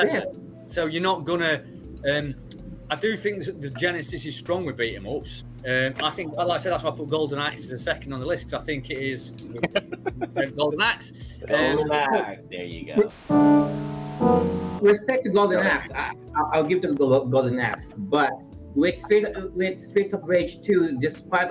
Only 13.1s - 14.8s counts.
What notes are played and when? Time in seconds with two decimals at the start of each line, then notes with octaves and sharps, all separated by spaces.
13.30 D2 D3 G#3 D4
14.20 F2 D#3 F#3 A#3 B3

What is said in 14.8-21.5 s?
go. respect to Golden Axe, I, I'll I'll give them Gol- Golden Axe. But with Street with Streets of Rage 2, despite